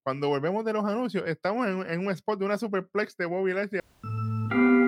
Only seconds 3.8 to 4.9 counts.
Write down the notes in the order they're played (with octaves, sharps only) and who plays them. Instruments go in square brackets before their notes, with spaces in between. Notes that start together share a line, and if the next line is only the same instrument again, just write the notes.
[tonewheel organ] A2 A3 E6
[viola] B3 [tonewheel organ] C4 [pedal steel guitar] G4 F5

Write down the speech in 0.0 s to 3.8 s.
Cuando volvemos de los anuncios, estamos en, un spot de una superplex de Bobby Lashley